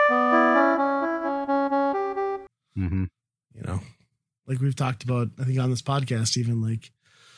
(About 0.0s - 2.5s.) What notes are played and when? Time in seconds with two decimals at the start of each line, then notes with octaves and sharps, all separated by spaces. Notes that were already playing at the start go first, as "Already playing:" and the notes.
Already playing: D5
0.10 B3
0.32 E4
0.55 C#4
0.78 C#4
1.02 E4
1.24 C#4
1.48 C#4
1.71 C#4
1.93 G4
2.16 G4